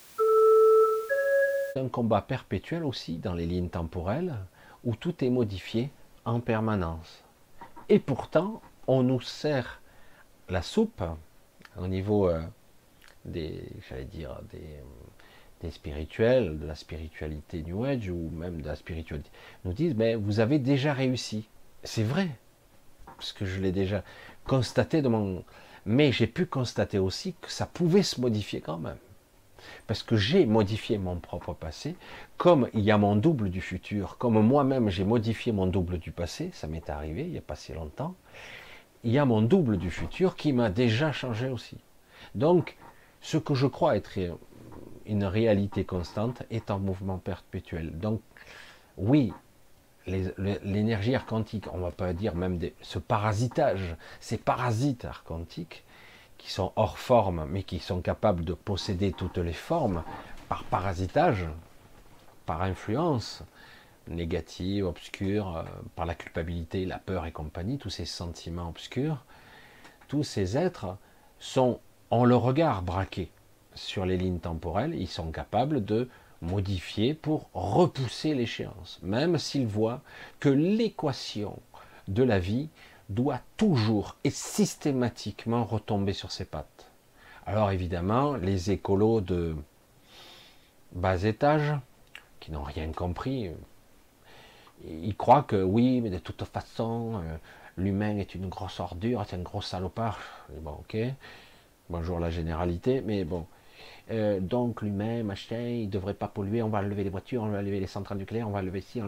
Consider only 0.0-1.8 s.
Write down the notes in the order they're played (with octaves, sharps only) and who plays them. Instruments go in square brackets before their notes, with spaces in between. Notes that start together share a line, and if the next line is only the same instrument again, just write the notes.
[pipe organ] A4
C#5